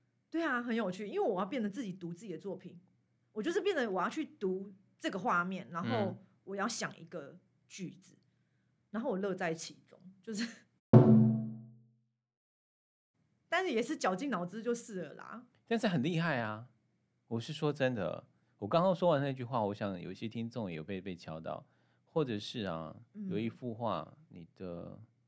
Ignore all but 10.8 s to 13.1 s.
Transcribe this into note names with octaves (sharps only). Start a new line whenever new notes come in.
B2 D3 A3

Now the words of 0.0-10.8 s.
对啊，很有趣，因为我要变得自己读自己的作品，我就是变得我要去读这个画面，然后我要想一个句子，然后我乐在其中，就是，